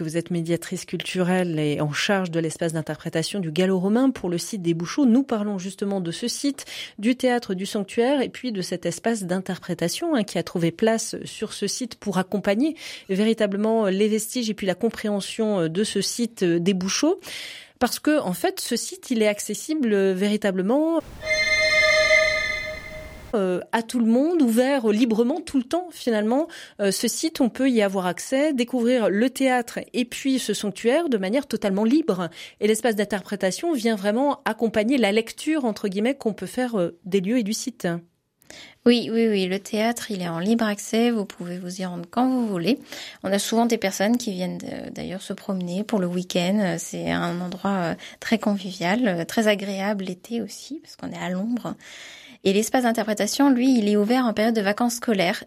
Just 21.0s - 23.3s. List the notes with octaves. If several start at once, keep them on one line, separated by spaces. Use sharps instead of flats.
D#5 A6 C7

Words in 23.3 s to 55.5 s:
euh, à tout le monde, ouvert librement tout le temps finalement. Euh, ce site on peut y avoir accès, découvrir le théâtre et puis ce sanctuaire de manière totalement libre. Et l'espace d'interprétation vient vraiment accompagner la lecture entre guillemets qu'on peut faire des lieux et du site. Oui, oui, oui. Le théâtre, il est en libre accès. Vous pouvez vous y rendre quand vous voulez. On a souvent des personnes qui viennent d'ailleurs se promener pour le week-end. C'est un endroit euh, très convivial, euh, très agréable l'été aussi, parce qu'on est à l'ombre. Et l'espace d'interprétation, lui, il est ouvert en période de vacances scolaires